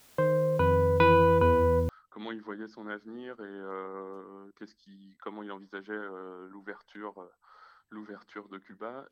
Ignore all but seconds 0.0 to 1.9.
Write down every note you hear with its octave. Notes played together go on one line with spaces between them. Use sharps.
D#3 C5
F2 B4
E3 B4
E2 B4